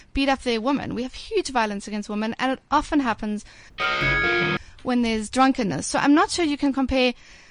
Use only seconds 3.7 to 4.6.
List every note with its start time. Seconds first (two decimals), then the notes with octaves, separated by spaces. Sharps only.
3.80 G#4 C#5 D#5 D#6 F6 F#7
4.01 G1 C#3 E4 D#6 G#6 C#7
4.23 F2 F4 A#4
4.40 G2 D#3 C#4